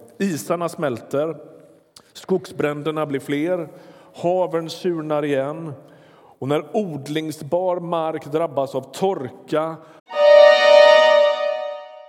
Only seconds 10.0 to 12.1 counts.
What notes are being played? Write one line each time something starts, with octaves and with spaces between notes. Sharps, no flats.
D5 D#5 F#5 A#5